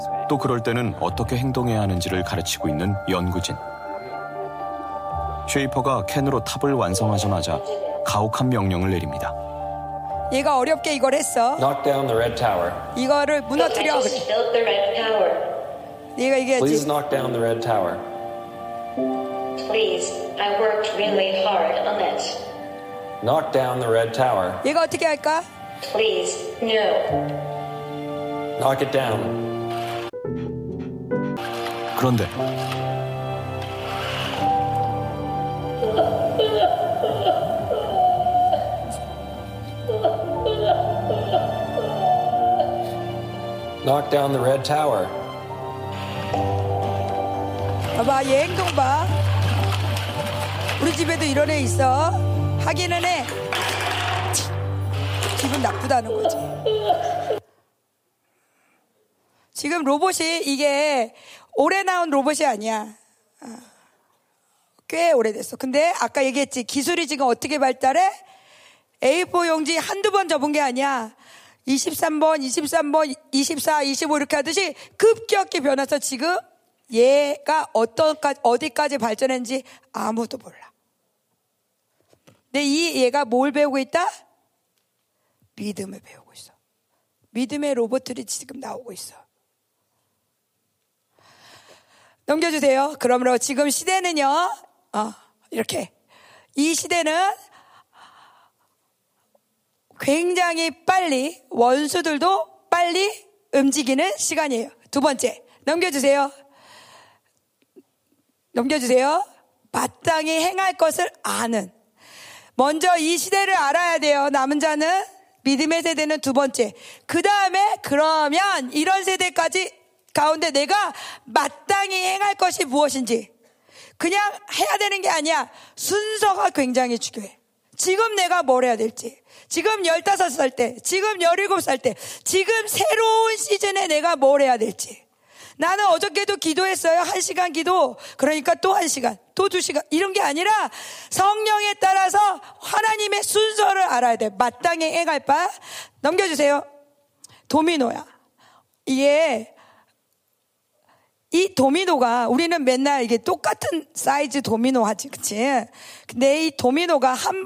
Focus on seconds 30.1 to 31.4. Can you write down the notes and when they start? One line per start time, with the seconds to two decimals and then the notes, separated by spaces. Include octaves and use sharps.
30.13 B4
30.24 E1 E2 C3 E3 A4
30.46 A4
30.68 E2 C3 F#3
31.11 D3 G3 B3 D4 B4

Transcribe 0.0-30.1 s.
또 그럴 때는 어떻게 행동해야 하는지를 가르치고 있는 연구진. 쉐이퍼가 캔으로 탑을 완성하자마자 가혹한 명령을 내립니다. 얘가 어렵게 이걸 했어. Knock down the red tower. 이거를 무너뜨려 just 그래. built the red tower. 얘가 Please 얘기하지. knock down the red tower. Please, I worked really hard on it. Knock down the red tower. 얘가 어떻게 할까? Please, no. Knock it down.